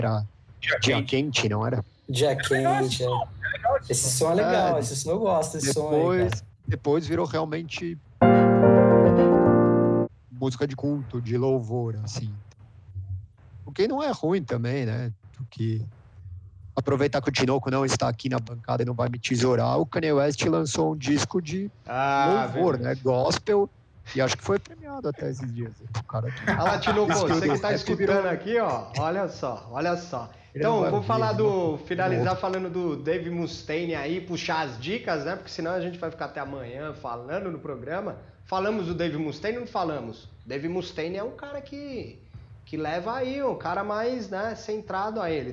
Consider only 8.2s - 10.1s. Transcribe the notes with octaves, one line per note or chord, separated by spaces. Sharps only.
A#2 G3 C5 F5
A#2 G3 A#4 D5
G4 C5
F4 A#4
A#2 F3 F4 A#4
C4 F4
D4 G4
A#2 D4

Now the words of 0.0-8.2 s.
Era Dia. Quente, não era? Esse quente. é. som, é legal esse Esse som. é legal, É, esse som eu gosto desse som aí, Depois, depois virou realmente